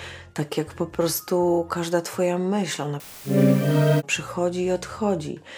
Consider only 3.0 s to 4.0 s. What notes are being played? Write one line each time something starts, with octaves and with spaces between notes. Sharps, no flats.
C#3 G3 C4 D5
D3 A#4 D#5 E5 G6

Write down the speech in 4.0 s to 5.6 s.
przychodzi i odchodzi.